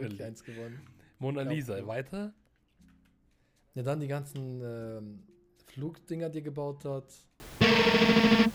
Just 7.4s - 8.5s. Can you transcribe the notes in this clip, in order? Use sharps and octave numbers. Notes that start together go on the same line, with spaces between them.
A3 A#3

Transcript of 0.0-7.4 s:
wirklich eins gewonnen. Mona Ja. Lisa. Weiter? Ja, dann die ganzen ähm, Flugdinger, die er gebaut hat.